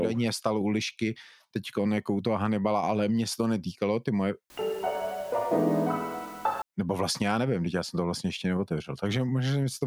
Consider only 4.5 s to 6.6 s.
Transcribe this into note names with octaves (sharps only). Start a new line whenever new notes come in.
G3 A4 F7
C#5 D5 E5 F#5 A#5
B4 D5 F5 A#5 D6
E3 G#3 A3 B3 D4 D#4
F#5 B5 E6
C#5 A5 E6